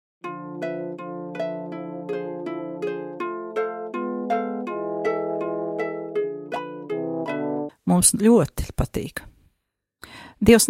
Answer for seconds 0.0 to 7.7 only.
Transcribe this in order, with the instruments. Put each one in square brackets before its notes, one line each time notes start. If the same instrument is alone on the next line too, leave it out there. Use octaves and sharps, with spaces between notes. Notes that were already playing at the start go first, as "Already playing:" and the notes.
[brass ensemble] D3 F3 [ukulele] F4
[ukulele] B4 E5
[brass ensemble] D3 F3 [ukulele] F4
[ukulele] B4 E5
E4
G#4 C5
E4
G#4 C5
[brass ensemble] F3 A3 [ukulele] F4
[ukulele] A4 C5 F5
[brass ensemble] G#3 B3 [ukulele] F4
[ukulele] A4 C5 F5
[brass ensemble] E3 G#3 [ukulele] F4
[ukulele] A4 E5
F4
A4 E5
[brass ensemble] D3 F3 [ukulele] G#4
[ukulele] B4 E5 B5
[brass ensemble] C3 E3 [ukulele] G#4
[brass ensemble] B2 D3 [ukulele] B4 E5 B5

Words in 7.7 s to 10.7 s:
mums ļoti patīk. Dievs